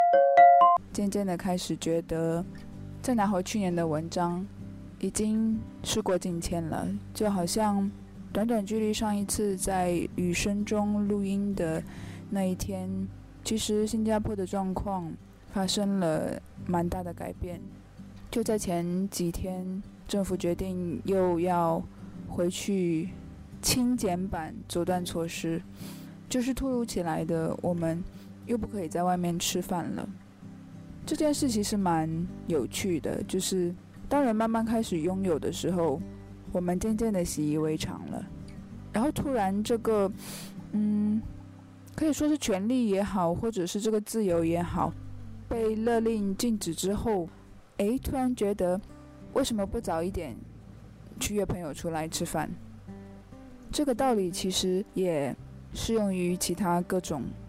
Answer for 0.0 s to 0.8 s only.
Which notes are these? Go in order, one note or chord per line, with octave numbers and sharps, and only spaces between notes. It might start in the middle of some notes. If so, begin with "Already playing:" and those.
Already playing: F5
C#5
F5
C6